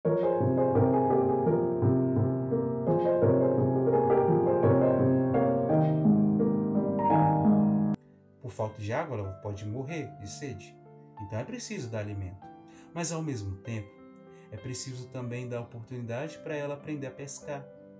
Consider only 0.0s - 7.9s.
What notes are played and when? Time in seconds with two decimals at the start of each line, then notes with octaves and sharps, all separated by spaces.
0.05 F3 A#4 C#5
0.23 G#4 C5
0.40 C3
0.57 G#4 C5
0.75 C3 G4 A#4
0.93 G#4
1.10 A#3 G4
1.28 G#4
1.46 F3 G4 A#4
1.82 C3
2.16 C3
2.51 A#3
2.86 F3 G#4 C5
3.04 C5 D#5
3.22 C3 A#4 C#5
3.40 G#4 C5
3.58 C3 G#4
3.75 G4
3.87 A#4
3.93 A#3 G#4
4.10 G4 A#4
4.28 F3 G#4
4.46 G#4 C5
4.63 C3 A#4 C#5
4.81 C5 D#5
4.99 C3
5.34 A#3 C#5 F5
5.69 D#3 D#5 G5
6.05 G#2
6.39 A#3
6.75 G3
6.99 A#5
7.10 D#3 F5 G#5
7.45 G#2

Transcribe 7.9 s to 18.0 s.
Por falta de água, ela pode morrer de sede. Então é preciso dar alimento. Mas ao mesmo tempo, é preciso também dar oportunidade para ela aprender a pescar,